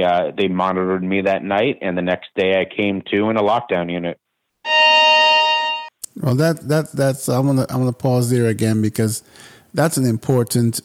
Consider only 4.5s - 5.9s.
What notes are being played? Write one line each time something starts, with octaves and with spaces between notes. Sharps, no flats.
D#5 A#5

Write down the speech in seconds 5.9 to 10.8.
Well, that that that's I'm gonna I'm gonna pause there again because that's an important